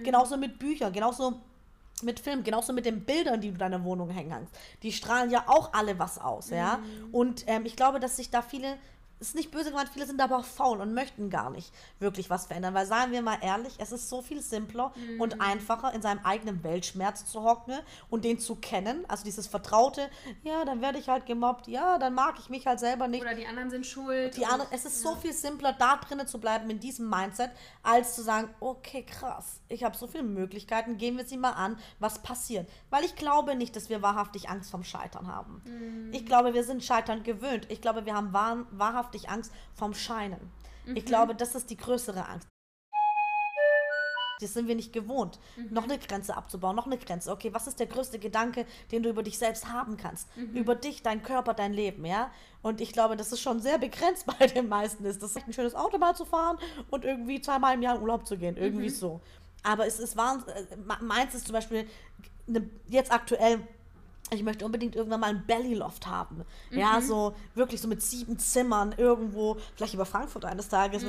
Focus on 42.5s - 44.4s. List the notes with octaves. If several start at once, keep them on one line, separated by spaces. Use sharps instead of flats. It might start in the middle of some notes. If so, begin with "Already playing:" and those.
G#5
G#5
D5
F#6
B5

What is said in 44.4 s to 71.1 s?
Das sind wir nicht gewohnt. Mhm. Noch eine Grenze abzubauen, noch eine Grenze. Okay, was ist der größte Gedanke, den du über dich selbst haben kannst? Mhm. Über dich, dein Körper, dein Leben, ja? Und ich glaube, das ist schon sehr begrenzt bei den meisten ist. Das ist ein schönes Auto mal zu fahren und irgendwie zweimal im Jahr in Urlaub zu gehen. Irgendwie mhm. so. Aber es ist wahnsinnig. Äh, meins ist zum Beispiel eine, jetzt aktuell ich möchte unbedingt irgendwann mal ein Bellyloft haben. Mhm. Ja, so wirklich so mit sieben Zimmern irgendwo, vielleicht über Frankfurt eines Tages mhm.